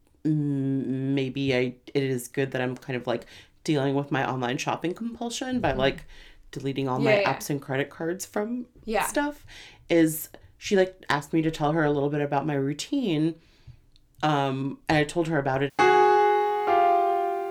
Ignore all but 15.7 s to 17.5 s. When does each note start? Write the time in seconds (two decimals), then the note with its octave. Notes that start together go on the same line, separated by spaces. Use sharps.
15.79 F#4 G#4
16.67 F4 G4